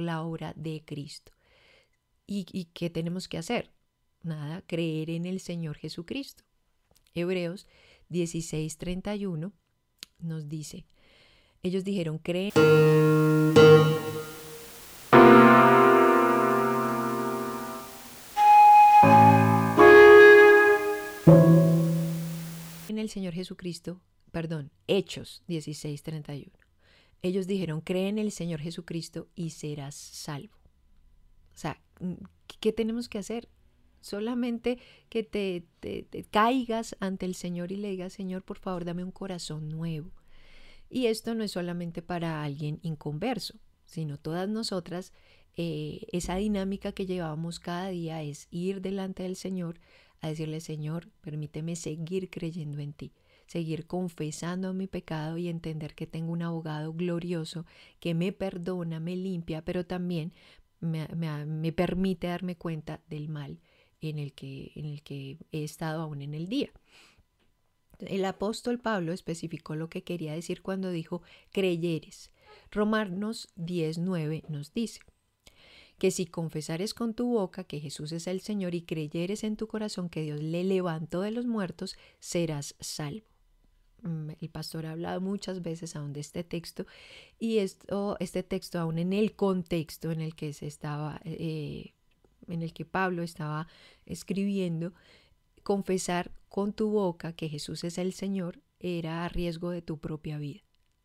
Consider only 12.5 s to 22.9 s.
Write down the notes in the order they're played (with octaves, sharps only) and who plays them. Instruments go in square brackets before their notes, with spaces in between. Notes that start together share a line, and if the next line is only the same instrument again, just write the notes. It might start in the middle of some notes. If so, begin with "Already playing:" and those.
[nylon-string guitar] D#3
D#3
[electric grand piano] C3 A#3 B3 F4
[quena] G#5
[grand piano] A1
[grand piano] D#4 F4 C#6 [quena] G#4
[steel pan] E3 E4 C5 C#5